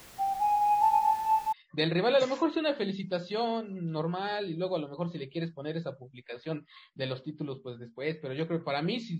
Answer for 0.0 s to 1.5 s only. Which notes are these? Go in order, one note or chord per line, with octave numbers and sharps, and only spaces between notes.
G5
G#5
G#5
A5
G#5
A5